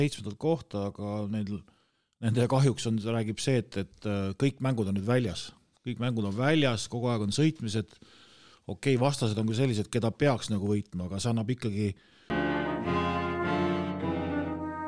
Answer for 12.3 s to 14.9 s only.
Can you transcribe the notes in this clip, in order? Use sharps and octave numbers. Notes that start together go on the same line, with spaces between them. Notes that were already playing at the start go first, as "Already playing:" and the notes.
Already playing: D2 C#3 F3
C#4
D4
D#4
F2 C#3 F3 G#3 F4
F#2 D3 F3 A3
F2 C#3 E3 E4
D#4
D4
D#4
D#4